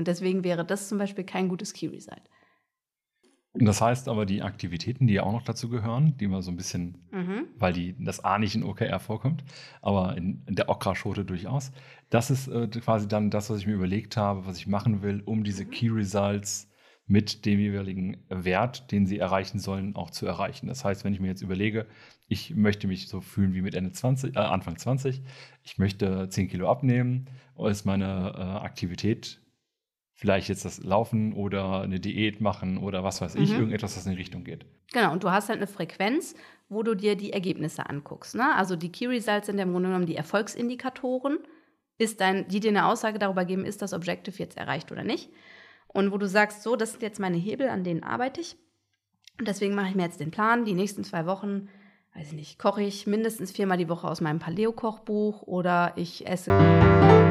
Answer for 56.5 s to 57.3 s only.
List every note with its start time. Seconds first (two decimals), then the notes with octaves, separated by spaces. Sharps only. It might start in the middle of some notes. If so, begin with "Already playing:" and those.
Already playing: G2
56.59 E3
56.81 G2
57.02 E3 G4
57.09 A4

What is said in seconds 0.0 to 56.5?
Und deswegen wäre das zum Beispiel kein gutes Key Das heißt aber, die Aktivitäten, die ja auch noch dazu gehören, die mal so ein bisschen, mhm. weil die, das A nicht in OKR vorkommt, aber in, in der Okra-Schote durchaus, das ist äh, quasi dann das, was ich mir überlegt habe, was ich machen will, um diese mhm. Key Results mit dem jeweiligen Wert, den sie erreichen sollen, auch zu erreichen. Das heißt, wenn ich mir jetzt überlege, ich möchte mich so fühlen wie mit Ende 20, äh, Anfang 20, ich möchte 10 Kilo abnehmen, ist meine äh, Aktivität vielleicht jetzt das Laufen oder eine Diät machen oder was weiß ich, mhm. irgendetwas, was in die Richtung geht. Genau, und du hast halt eine Frequenz, wo du dir die Ergebnisse anguckst. Ne? Also die Key Results sind im Grunde genommen die Erfolgsindikatoren, ist dein, die dir eine Aussage darüber geben, ist das Objective jetzt erreicht oder nicht. Und wo du sagst, so, das sind jetzt meine Hebel, an denen arbeite ich. Und deswegen mache ich mir jetzt den Plan, die nächsten zwei Wochen, weiß ich nicht, koche ich mindestens viermal die Woche aus meinem Paleo-Kochbuch oder ich esse